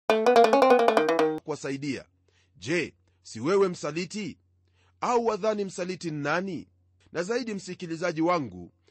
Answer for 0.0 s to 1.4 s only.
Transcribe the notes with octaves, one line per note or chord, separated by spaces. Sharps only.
A3
B3
A#3
A3
C#4
C4
B3
A#3
A3
D#3
E3
D#3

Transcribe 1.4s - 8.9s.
kuwasaidia. Je si wewe msaliti? Au wadhani msaliti ni nani? Na zaidi msikilizaji wangu